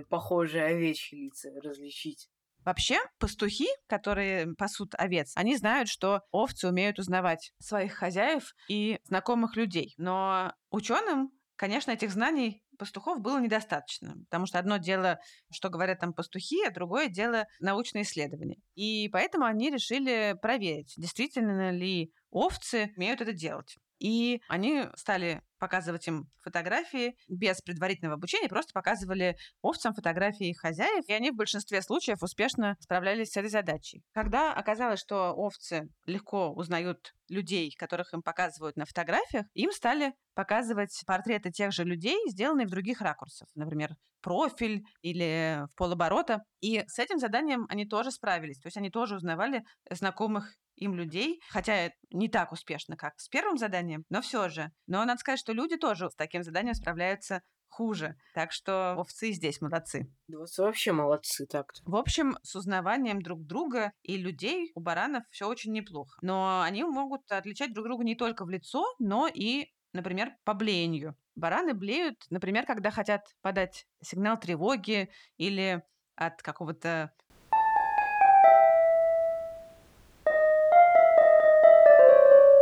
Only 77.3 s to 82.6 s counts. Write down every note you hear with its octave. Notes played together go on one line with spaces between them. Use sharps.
A5
G#5
G#5
G5
E5
D#5
F5
E5
D#5
D#5
E5
D5
C5
C#5
D5
C#5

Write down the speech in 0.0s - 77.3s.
похожие овечьи лица различить? Вообще, пастухи, которые пасут овец, они знают, что овцы умеют узнавать своих хозяев и знакомых людей. Но ученым, конечно, этих знаний пастухов было недостаточно, потому что одно дело, что говорят там пастухи, а другое дело научные исследования. И поэтому они решили проверить, действительно ли овцы умеют это делать. И они стали показывать им фотографии без предварительного обучения, просто показывали овцам фотографии их хозяев, и они в большинстве случаев успешно справлялись с этой задачей. Когда оказалось, что овцы легко узнают людей, которых им показывают на фотографиях, им стали показывать портреты тех же людей, сделанные в других ракурсах, например, профиль или в полоборота. И с этим заданием они тоже справились. То есть они тоже узнавали знакомых им людей, хотя не так успешно, как с первым заданием, но все же. Но надо сказать, что люди тоже с таким заданием справляются хуже. Так что овцы здесь молодцы. Да вот вообще молодцы так-то. В общем, с узнаванием друг друга и людей у баранов все очень неплохо. Но они могут отличать друг друга не только в лицо, но и, например, по блеянию. Бараны блеют, например, когда хотят подать сигнал тревоги или от какого-то